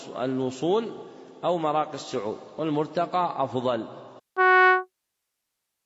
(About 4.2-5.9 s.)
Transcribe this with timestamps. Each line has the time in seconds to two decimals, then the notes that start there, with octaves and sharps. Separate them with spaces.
4.38 F#4